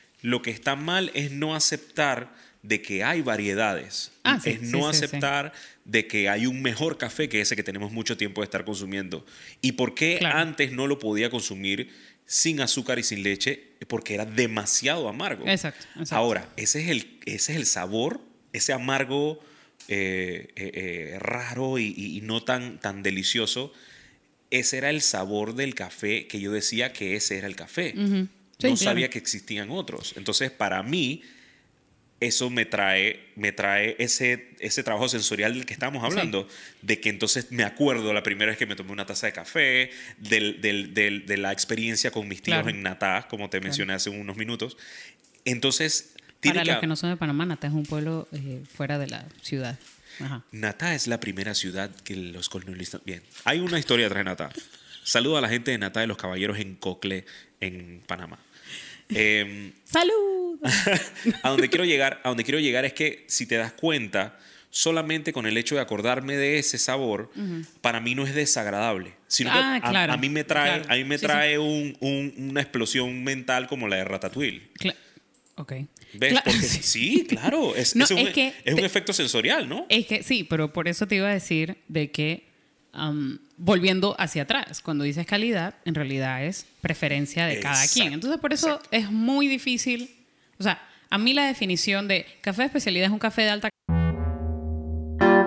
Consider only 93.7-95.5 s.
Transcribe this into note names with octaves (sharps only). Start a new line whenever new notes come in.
E2 E3
D#2
G3 A#3 F4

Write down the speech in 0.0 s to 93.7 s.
lo que está mal es no aceptar de que hay variedades. Ah, sí, es no sí, sí. aceptar de que hay un mejor café que ese que tenemos mucho tiempo de estar consumiendo. ¿Y por qué Claro. antes no lo podía consumir sin azúcar y sin leche? Porque era demasiado amargo. Exacto, exacto. Ahora, ese es el, ese es el sabor, ese amargo eh, eh, eh, raro y, no tan, tan delicioso. Ese era el sabor del café que yo decía que ese era el café. Sí, no claro. sabía que existían otros. Entonces, para mí, eso me trae, me trae ese, ese trabajo sensorial del que estábamos hablando, de que entonces me acuerdo la primera vez que me tomé una taza de café, del, del- del- de la experiencia con mis tíos Claro. en Natá, como te mencioné hace unos minutos. Entonces, tiene Para que- los que no son de Panamá, Nata es un pueblo eh, fuera de la ciudad. Ajá. Natá es la primera ciudad que los colonialistas... Bien, hay una historia tras Natá. Saludo a la gente de Natá de los Caballeros en Cocle, en Panamá. Em, ¡Salud! a donde quiero llegar, a donde quiero llegar es que si te das cuenta, solamente con el hecho de acordarme de ese sabor, para mí no es desagradable, sino que Ah, a- claro, a, mí me trae, claro. a mí me Sí, sí. trae un- un- una explosión mental como la de Ratatouille. Cla- Ok. ¿Ves? Cla- Porque sí, claro. Es, No, es un, es que es un te- efecto sensorial, ¿no? Es que sí, pero por eso te iba a decir de que, volviendo hacia atrás, cuando dices calidad, en realidad es preferencia de cada quien. Entonces, por eso exacto. es muy difícil. O sea, a mí la definición de café de especialidad es un café de alta